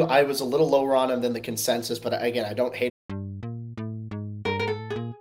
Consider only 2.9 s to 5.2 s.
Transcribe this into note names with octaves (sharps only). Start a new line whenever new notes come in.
G2
A#2
A2
G#2
G2 A#4
G#2 A#4
A4
A2
G#4
A#2